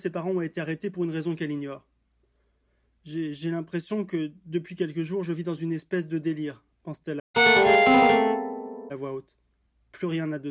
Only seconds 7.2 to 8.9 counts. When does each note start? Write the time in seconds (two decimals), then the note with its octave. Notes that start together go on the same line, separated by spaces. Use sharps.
7.36 A#3 F#5
7.46 A3
7.56 G3
7.65 G#3 F5
7.86 C4
7.94 B3
8.02 A#3
8.09 A3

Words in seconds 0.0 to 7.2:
ses parents ont été arrêtés pour une raison qu'elle ignore. J'ai l'impression que, depuis quelques jours, je vis dans une espèce de délire, pense-t-elle